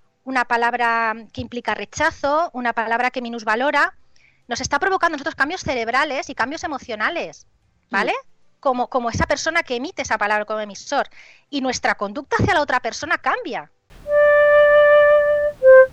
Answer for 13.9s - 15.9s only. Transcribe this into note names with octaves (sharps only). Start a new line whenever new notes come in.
D5
C5